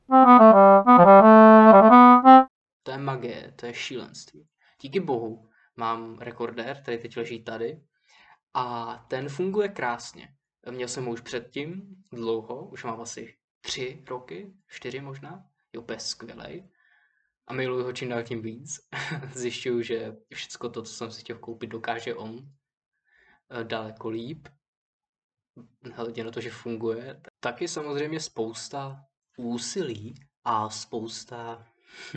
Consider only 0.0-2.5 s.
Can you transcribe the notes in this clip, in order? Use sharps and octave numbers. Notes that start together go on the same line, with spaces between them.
C4
B3
A3
G3
B3
F3
G3
A3
G3
A3
B3
C4